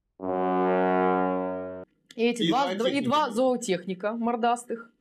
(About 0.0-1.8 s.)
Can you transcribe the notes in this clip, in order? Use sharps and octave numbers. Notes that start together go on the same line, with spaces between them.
F#2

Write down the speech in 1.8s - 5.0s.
И эти И два, зоотехники. и два зоотехника мордастых.